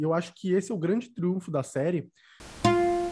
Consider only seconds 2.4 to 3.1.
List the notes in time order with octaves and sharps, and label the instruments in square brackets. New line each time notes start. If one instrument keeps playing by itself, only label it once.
[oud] F4